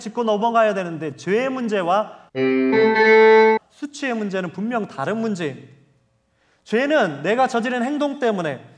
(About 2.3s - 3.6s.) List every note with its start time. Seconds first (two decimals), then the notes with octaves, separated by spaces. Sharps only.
2.36 C3
2.72 A3
2.94 A3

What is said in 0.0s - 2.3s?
짚고 넘어가야 되는데 죄의 문제와